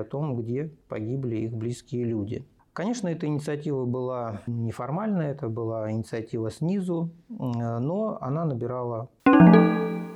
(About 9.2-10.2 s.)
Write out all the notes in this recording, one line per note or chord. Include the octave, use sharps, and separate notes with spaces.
C#4
D#4
F3
A3
A4